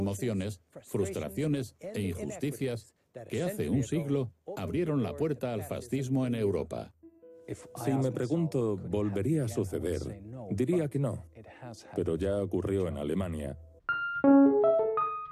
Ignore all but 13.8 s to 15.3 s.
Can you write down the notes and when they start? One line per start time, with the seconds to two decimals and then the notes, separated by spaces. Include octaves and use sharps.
13.89 F6
14.24 C#4
14.46 G#4
14.64 E5
14.79 A4
14.97 D#6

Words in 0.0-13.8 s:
emociones, frustraciones e injusticias que hace un siglo abrieron la puerta al fascismo en Europa. Si me pregunto, ¿volvería a suceder? Diría que no. Pero ya ocurrió en Alemania